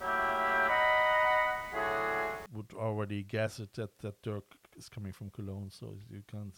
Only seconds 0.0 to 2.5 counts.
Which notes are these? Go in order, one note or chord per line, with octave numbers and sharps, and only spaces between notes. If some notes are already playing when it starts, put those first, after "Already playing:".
F#3 A3 A#3 E4 G4
D#5 F#5 A#5 B5
A2 D3 F#3 F#4 G#4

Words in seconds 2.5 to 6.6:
would already guess it that that Dirk is coming from Cologne. So you can't